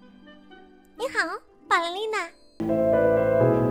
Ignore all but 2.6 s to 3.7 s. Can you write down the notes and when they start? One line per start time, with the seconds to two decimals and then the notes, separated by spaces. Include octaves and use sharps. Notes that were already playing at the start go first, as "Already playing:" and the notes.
Already playing: A1 A2 E3
2.69 C5 E5
2.92 B4 D5
3.16 C5 E5
3.40 B1 B2 E4 G#4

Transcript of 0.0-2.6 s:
：“你好，巴拉丽娜，